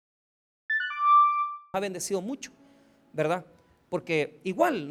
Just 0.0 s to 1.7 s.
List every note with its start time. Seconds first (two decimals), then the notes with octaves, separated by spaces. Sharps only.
0.70 A6
0.80 F#6
0.90 D6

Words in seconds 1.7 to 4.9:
ha bendecido mucho, ¿verdad? Porque igual